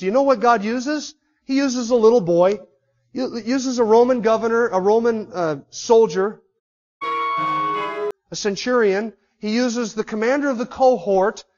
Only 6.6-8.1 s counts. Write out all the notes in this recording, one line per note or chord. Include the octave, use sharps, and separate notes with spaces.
E4 A#4 C#6
D#2 G#2 D3
G3 E4 G#4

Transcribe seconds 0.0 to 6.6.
Do you know what God uses? He uses a little boy He uses a Roman governor, a Roman uh, soldier,